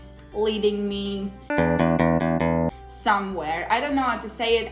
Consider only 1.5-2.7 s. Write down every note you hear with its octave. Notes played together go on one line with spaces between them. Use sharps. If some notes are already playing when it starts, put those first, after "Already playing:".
Already playing: D4
E2
E2
E2
E2
E2